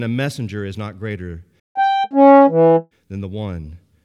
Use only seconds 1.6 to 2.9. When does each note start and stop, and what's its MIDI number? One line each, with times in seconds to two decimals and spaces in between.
1.78 2.03 79
2.13 2.46 61
2.49 2.76 52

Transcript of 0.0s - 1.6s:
a messenger is not greater